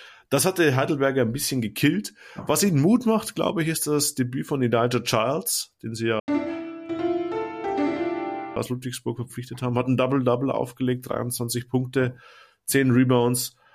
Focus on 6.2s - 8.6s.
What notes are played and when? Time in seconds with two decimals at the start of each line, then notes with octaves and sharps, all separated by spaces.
6.28 D4
6.34 E4
6.89 E4
6.99 F4
7.32 A4
7.64 G4
7.78 D4
7.87 E4
7.96 F4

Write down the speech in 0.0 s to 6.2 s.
Das hatte Heidelberger ein bisschen gekillt. Was ihnen Mut macht, glaube ich, ist das Debüt von Elijah Childs, den sie ja